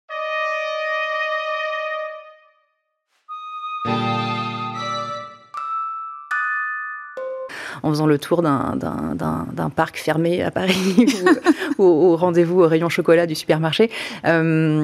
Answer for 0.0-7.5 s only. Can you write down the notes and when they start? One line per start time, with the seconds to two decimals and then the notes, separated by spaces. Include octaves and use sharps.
0.11 D5 D#5
3.29 D#6
3.85 A#2 D3 G3 F5 G5 A5
4.75 D5 E6 B6
5.54 D6 E6
6.31 D6 D#6 F#6 A6
7.17 C5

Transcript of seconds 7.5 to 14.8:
en, faisant le tour d'un parc fermé à Paris ou, au, rendez-vous au rayon chocolat du supermarché.